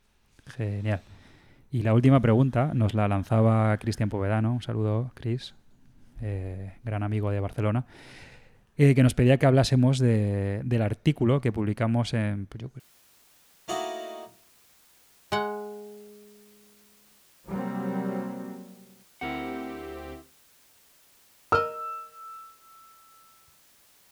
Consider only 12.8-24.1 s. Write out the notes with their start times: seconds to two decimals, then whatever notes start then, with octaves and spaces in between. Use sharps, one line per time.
13.68 A3 A#3 D#4 E4 F#4
15.32 G#3 F#5
17.47 C3 F#3 G3 A#3 C4
19.21 D2 C4 E4 G4 A#4 F#5
21.52 A#4 D#5 E6